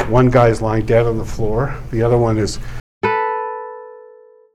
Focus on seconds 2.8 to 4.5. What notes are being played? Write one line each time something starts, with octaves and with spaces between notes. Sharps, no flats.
A4 B4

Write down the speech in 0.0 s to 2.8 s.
one guy is lying dead on the floor. The other one has